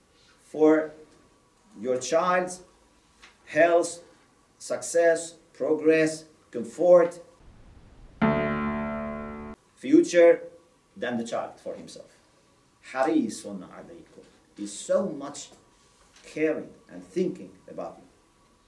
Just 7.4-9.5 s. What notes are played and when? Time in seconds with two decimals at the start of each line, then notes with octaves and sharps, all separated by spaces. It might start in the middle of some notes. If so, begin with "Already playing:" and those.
8.22 D2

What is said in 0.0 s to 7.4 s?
for your child's health, success, progress, comfort,